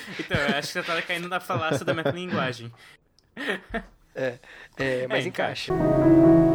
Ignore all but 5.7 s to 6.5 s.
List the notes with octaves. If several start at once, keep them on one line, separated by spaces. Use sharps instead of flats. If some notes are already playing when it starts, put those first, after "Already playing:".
Already playing: C#3 E3 E4 F#4
C#3 D#4
E4
E3 F#4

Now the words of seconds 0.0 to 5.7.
então, eu acho que você tá caindo na falácia da metalinguagem. é, é, mas é, encaixa.